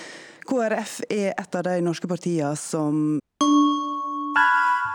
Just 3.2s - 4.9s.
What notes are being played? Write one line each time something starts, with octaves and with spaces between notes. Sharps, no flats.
D4 C#6
A5 B5 F6 F#6 G#6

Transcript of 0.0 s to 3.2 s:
KrF er et av de norske partiene som